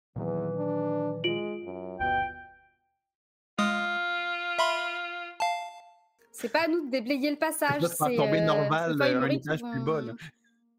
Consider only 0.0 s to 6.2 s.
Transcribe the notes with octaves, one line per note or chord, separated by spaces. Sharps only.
E2 A#2 D#3 E3 F#3
D4
G#3 F4 D7 F#7
F#2
G1 D#2 B2 G5
G#3 F4 D#6
E5 B5 C6
F5 A5